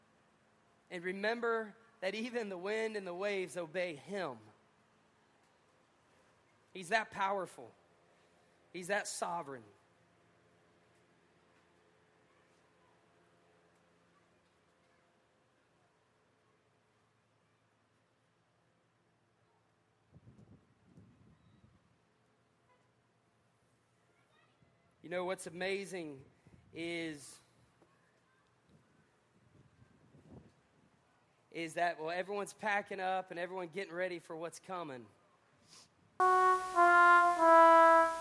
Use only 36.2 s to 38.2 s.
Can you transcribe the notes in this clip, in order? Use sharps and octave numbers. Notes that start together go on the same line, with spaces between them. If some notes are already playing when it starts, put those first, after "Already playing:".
Already playing: F#4
F4
E4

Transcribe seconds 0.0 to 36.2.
and remember that even the wind and the waves obey Him. He's that powerful, He's that sovereign. You know what's amazing is is that well everyone's packing up and everyone getting ready for what's coming.